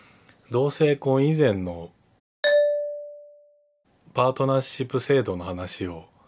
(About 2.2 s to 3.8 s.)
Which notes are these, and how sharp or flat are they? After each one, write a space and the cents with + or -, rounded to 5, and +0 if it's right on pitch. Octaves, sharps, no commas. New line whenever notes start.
D5 +0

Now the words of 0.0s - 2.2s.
同性婚以前の